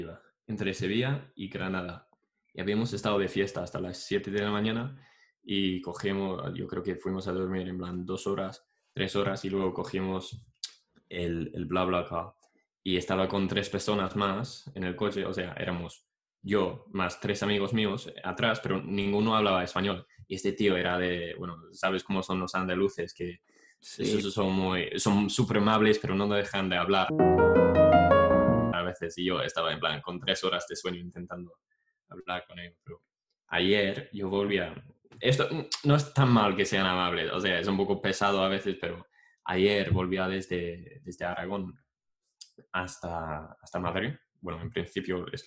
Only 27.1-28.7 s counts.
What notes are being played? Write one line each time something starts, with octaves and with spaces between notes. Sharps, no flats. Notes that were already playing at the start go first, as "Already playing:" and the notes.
Already playing: D#3
F2 F#4
G#3 A#4
F2 B4
D#3 D#5
F2 F5
G#3 C#5
B1 C#5
A#2